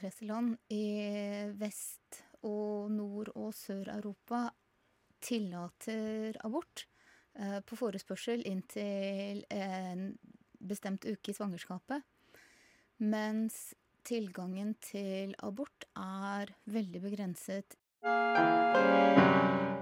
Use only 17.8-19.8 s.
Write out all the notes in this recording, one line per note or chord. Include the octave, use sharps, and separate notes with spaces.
A#3 G#4 F5
E3 G5
G3 C#4 C5
F#2 C3 F#3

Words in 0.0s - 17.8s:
fleste land i Vest- og Nord- og Sør-Europa tillater abort eh, på forespørsel inntil en bestemt uke i svangerskapet. Mens tilgangen til abort er veldig begrenset